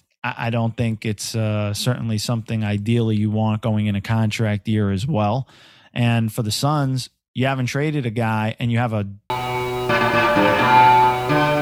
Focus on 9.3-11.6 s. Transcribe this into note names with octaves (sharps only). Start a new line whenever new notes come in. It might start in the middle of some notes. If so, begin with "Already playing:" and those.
Already playing: B2
A2
A2
A2
G2
A2
B2
D3